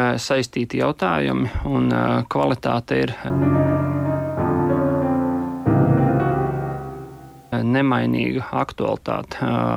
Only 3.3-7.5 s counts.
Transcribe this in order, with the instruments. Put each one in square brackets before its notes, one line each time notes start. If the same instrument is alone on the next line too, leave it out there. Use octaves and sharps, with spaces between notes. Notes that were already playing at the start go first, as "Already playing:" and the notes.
Already playing: [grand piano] F#2 C#3 F3
D4
D#4
D4
D#4
F2 D3 F3
C#4
C4
C#2 C3 E3 A#3
C4
F4
F#4
G4